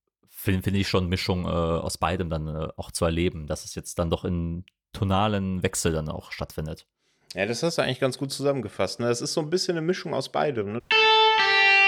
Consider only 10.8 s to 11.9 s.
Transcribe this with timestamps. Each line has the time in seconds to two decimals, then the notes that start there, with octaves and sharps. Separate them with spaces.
10.92 A4
11.39 G4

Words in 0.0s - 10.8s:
finde find ich schon Mischung äh, aus beidem dann äh, auch zu erleben, dass es jetzt dann doch in tonalen Wechsel dann auch stattfindet. Ja, das hast du eigentlich ganz gut zusammengefasst. Ne? Das ist so ein bisschen eine Mischung aus beidem. Ne?